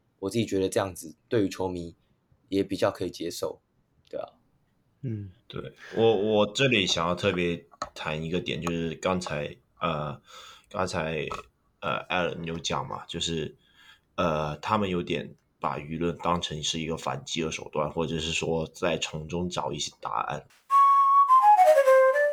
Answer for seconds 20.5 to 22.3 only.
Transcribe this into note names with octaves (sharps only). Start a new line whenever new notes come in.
C#6
C6
G#5
F#5
D#5
C#5
C5
D5